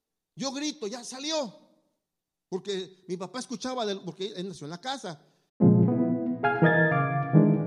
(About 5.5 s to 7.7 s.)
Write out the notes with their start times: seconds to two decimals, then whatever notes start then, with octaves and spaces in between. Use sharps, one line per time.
5.60 A#2 C#3 F3 G#3 C4
5.88 B3 E4
6.43 G#4 F5 G#5 F6
6.62 E3 A#4 D#5 G#6 A6
6.91 C#3 F5 D6
7.33 D#3 E3 G#3 D4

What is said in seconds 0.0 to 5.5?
yo grito, ya salió. Porque mi papá escuchaba, porque él nació en la casa.